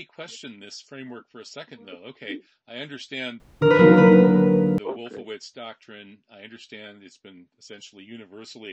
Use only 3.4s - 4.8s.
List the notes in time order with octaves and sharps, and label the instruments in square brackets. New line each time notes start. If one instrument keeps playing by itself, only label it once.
[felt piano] D3 [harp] A#4
[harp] B4
[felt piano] F#3 A#3 D#4 [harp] A#4
[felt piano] D3 [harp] B4